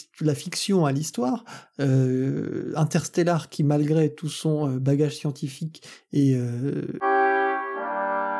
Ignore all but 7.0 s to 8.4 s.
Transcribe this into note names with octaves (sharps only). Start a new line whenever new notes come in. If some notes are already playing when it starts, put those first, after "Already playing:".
Already playing: C#4 E4 G4 C#5
G3 A#3 D4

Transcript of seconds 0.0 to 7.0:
la fiction à l'histoire, euh, Interstellar qui malgré tout son euh, bagage scientifique et euh,